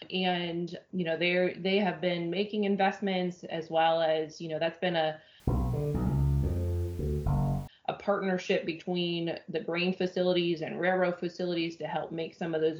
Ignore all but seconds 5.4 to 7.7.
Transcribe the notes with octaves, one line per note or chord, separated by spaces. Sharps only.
B1
D3
B1
C#2
F2
D2
F#1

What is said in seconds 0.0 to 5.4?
And, you know, they they have been making investments as well as, you know, that's been a